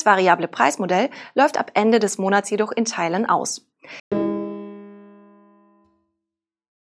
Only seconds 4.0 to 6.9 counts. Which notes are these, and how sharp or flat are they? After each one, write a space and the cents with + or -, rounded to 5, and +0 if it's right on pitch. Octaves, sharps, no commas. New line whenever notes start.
G#3 -35 E4 +0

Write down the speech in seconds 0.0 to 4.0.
variable Preismodell läuft ab Ende des Monats jedoch in Teilen aus.